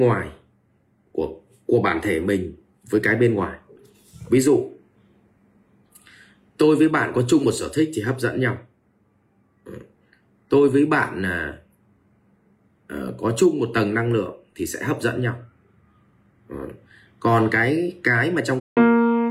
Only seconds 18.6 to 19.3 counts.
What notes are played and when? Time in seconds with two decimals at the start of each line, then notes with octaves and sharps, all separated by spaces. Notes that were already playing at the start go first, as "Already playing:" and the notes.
18.77 A#3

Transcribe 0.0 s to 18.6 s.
ngoài của của bản thể mình với cái bên ngoài ví dụ tôi với bạn có chung một sở thích thì hấp dẫn nhau. Tôi với bạn là uh, có chung một tầng năng lượng thì sẽ hấp dẫn nhau. Uh, còn cái cái mà trong